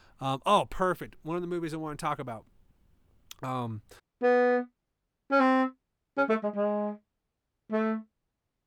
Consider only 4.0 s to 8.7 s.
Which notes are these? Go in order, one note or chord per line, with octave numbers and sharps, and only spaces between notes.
B3
C#4
C4
C#4
A3
G#3
G#3
A3